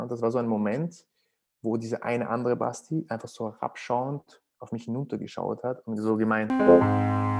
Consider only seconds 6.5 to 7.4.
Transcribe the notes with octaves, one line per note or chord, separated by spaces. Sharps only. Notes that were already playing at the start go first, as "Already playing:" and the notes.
Already playing: C4
G#3
F2
G#2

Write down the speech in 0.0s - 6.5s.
Und das war so ein Moment, wo diese eine andere Basti einfach so herabschauend auf mich hinuntergeschaut hat und so gemeint